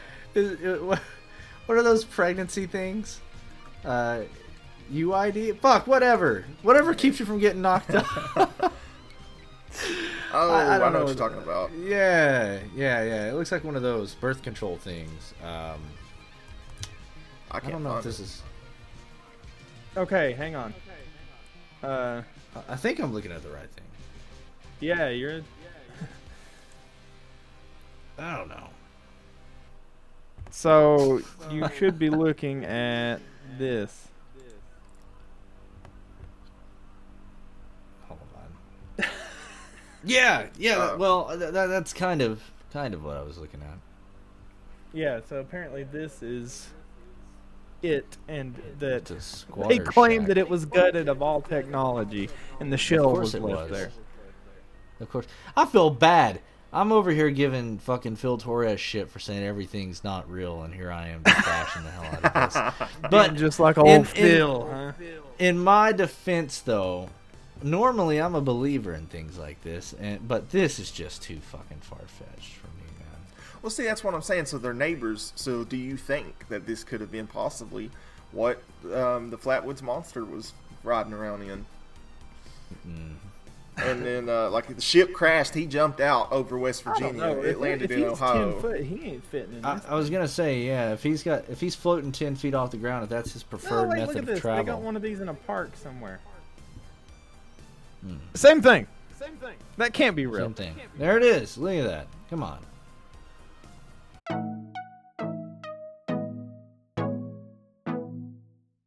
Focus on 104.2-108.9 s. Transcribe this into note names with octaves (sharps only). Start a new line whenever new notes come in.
E5
A2 E3 A3 D#4 F#5
F#5
A2 E3 A3 D#4 E5
D#5
A2 E3 G#3 B3 D#5
A2 E3 G#3 B3 C#5
A2 E3 B3